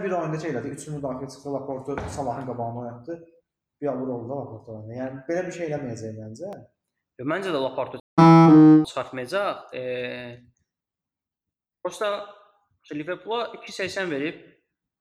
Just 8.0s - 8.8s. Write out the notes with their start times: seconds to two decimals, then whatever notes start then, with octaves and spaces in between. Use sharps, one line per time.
8.18 E3
8.48 D#3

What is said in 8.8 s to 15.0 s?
çıxartmayacaq. Eee Prosta işte Liverpoola 2.80 verib.